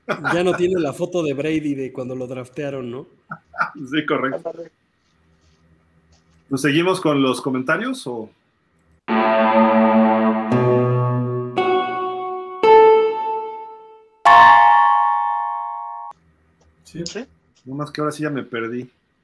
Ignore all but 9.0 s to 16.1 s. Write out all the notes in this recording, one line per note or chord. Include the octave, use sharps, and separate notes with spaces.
A2
B2
F#4
A4
F5 G#5 A#5 C6 C#6 A6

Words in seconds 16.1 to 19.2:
Sí. Sí. unas que ahora sí ya me perdí?